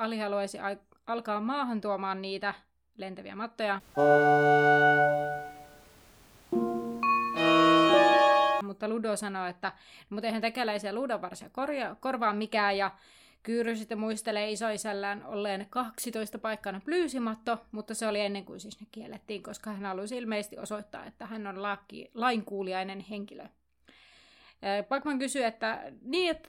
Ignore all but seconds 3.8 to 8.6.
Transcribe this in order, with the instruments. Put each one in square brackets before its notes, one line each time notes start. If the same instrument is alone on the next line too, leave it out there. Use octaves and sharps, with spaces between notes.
[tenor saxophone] D3 [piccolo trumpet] F#5
[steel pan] A#3 F4
[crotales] C#6
[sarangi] E3 [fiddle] A#4 D#5
[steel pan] F4 D5 [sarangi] G#5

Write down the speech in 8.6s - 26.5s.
mutta Ludo sanoi, että mutta eihän tekeläisiä Ludon varsia korja- korvaa mikään ja Kyyry sitten muistelee isoisällään olleen 12 paikkana plyysimatto, mutta se oli ennen kuin siis ne kiellettiin, koska hän halusi ilmeisesti osoittaa, että hän on laki, lainkuuliainen henkilö. Pakman kysyy, että niin, että